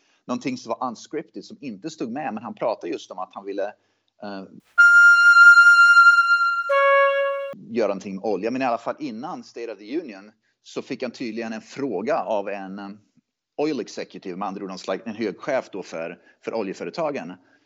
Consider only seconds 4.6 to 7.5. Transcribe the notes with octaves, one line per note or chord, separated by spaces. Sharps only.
F6
C#5